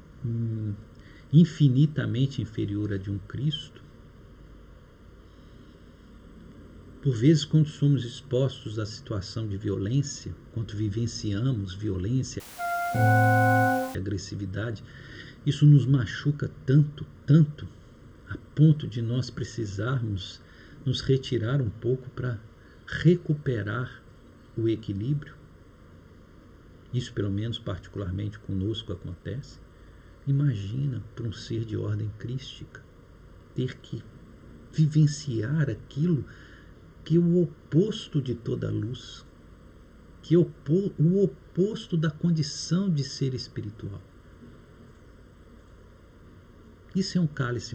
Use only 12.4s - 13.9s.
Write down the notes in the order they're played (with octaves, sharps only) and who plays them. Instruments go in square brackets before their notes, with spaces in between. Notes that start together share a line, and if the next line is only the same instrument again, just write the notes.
[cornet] F5
[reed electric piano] A2 [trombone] C4 [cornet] F#5